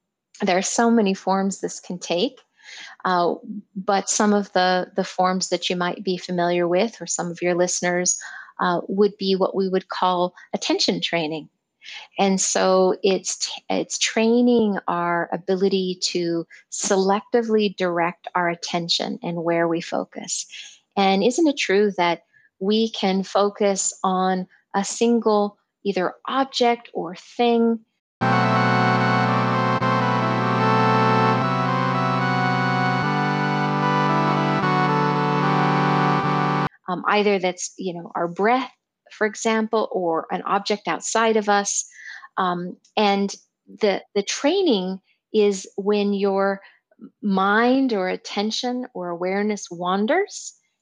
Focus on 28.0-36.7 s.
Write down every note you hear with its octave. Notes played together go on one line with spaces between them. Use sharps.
B2 F#3 A3 C4 G5
F#5
E5
F#5
F#5
D5
D5
C5
B2 F#3 A3 C4 C5
B4
E4
G4
A4
C3 F#3 B3 E5
C5
E5
F#5
D3 G3 B3
B4
E4
F#4
E4
D3 F#3 B3 F#4
A4
A4
G4
D3 F#3 B3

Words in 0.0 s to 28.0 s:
there are so many forms this can take. Uh, but some of the, the forms that you might be familiar with, or some of your listeners, uh, would be what we would call attention training. And so it's it's training our ability to selectively direct our attention and where we focus. And isn't it true that we can focus on a single either object or thing,